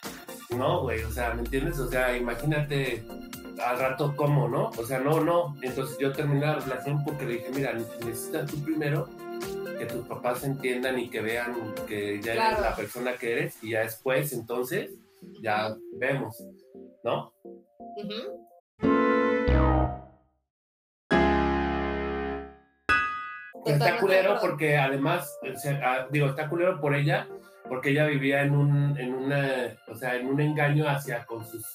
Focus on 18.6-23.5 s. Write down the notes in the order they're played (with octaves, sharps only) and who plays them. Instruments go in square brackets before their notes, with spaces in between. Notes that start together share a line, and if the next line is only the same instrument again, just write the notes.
[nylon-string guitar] A3 A#3 C#4 [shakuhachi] F4 [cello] A4 B4
[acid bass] C2 [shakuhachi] D#4
[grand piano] C#2 F3 G#3 G#4 E5 G#6
D#6 F#6 G#6 B6 D#7 E7